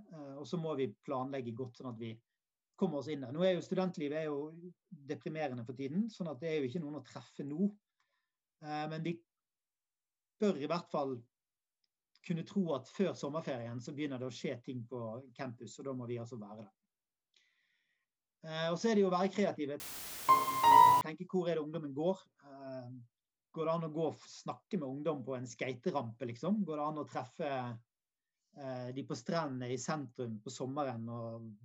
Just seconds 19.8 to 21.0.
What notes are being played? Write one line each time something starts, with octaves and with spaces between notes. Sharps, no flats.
C6
A#5
B5